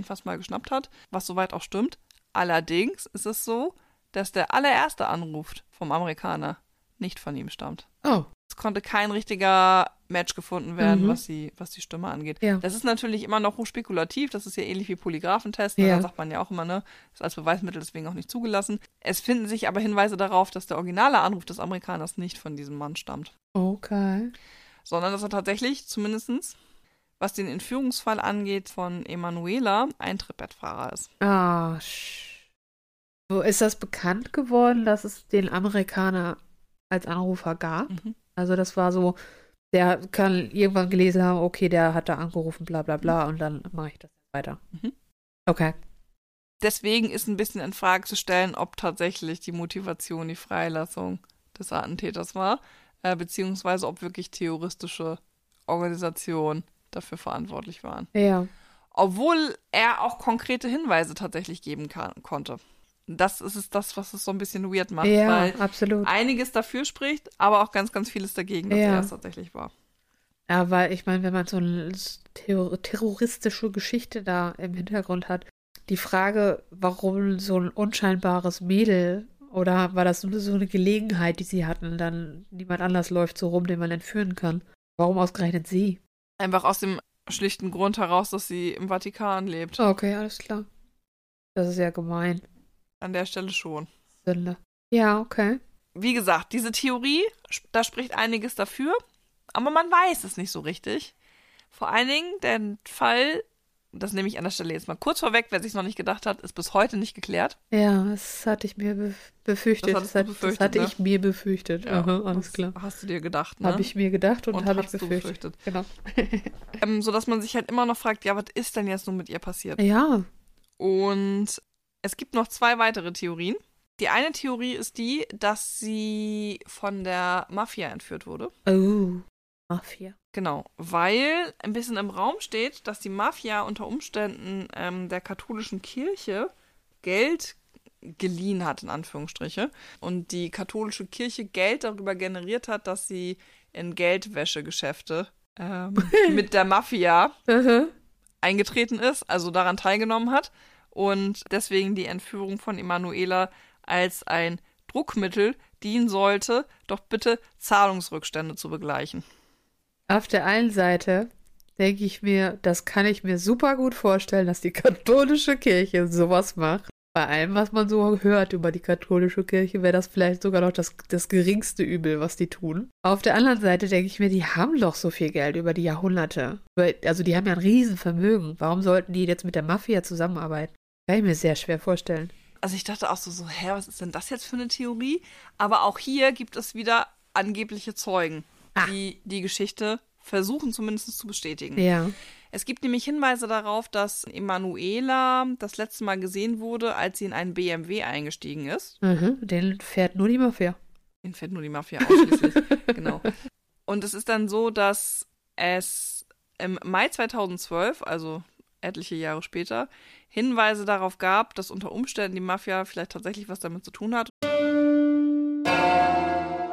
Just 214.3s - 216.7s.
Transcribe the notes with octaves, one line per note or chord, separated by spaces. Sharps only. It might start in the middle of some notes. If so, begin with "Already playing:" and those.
D4
E2 F3 A#3 C4 E4